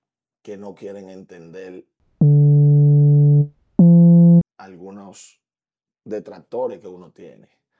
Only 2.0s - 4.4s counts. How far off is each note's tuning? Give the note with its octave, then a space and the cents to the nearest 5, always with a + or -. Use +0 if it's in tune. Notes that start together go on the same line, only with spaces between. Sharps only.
D3 -15
F3 -40